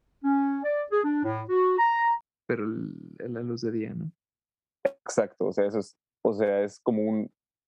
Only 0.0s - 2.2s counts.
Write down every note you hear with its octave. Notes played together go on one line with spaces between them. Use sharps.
C#4
D5
G#4
D4
A2
F#4
A#5